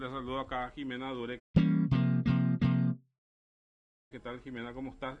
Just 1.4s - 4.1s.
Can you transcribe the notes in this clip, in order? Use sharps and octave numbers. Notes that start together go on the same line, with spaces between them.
E3 G3 A#3 C#4
C3 F3 A#3
C3 F3 A#3
C3 F3 A#3